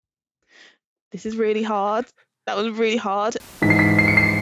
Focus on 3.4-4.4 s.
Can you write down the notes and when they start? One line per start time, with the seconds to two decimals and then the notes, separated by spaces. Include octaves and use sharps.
3.62 G#2 E3 B6
3.70 C7
3.79 B6
3.99 C7
4.08 C#7
4.17 C7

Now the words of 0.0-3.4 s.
this is really hard. That was really hard.